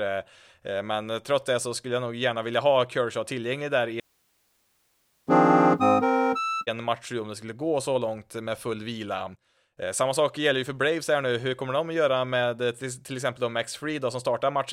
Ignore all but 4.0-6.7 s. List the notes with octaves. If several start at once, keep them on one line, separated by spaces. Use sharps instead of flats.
D#3 F3 C4 D4 G#4
G#2 C4 D#6
C4 A#4
E6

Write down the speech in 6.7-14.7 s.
en match om det skulle gå så långt med full vila. Eh, samma sak gäller ju för Braves här nu. Hur kommer de att göra med till, exempel då Max Fried då som startar match